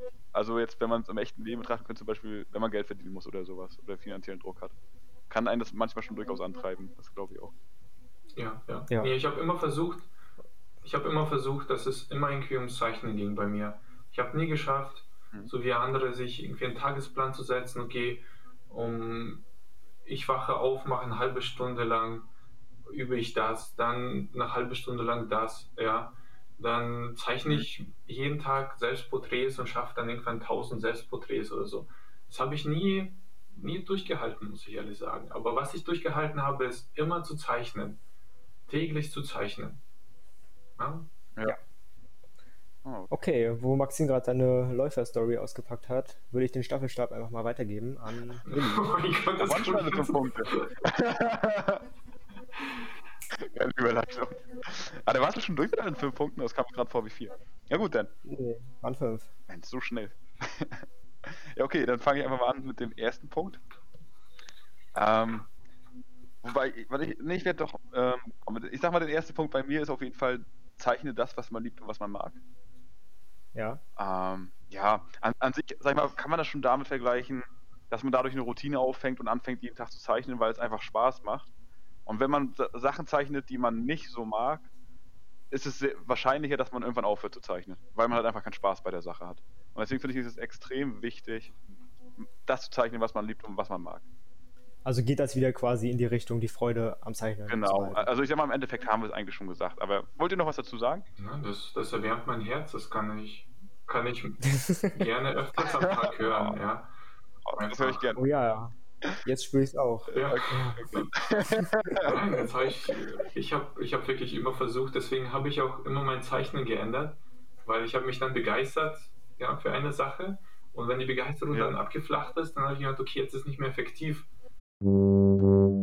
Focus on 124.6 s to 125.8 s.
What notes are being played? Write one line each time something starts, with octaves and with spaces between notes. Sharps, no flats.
G2
G2